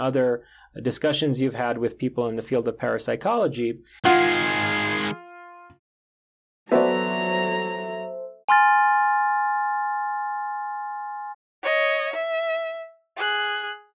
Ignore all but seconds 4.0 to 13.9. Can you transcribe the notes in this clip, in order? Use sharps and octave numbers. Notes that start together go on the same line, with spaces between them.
D#3 G#3 F4 G#4 F#5
F#3 B3 F#4 A4 C5 D5 E5 A#5
G#5 C6 F6 A6
C#5 D#5
E5
G#4 F#6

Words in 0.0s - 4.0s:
other discussions you've had with people in the field of parapsychology,